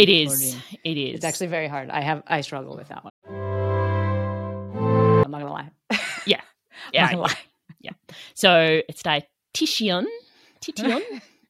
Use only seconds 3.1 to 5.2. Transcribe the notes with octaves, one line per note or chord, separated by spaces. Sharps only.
G2 G3 E4 C5
A2 E3 C4 A4 C5